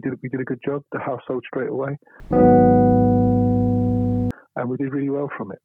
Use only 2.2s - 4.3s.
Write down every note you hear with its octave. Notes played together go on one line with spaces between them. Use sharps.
G#1 G#2 F#3 B3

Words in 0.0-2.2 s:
did we did a good job. The house sold straight away,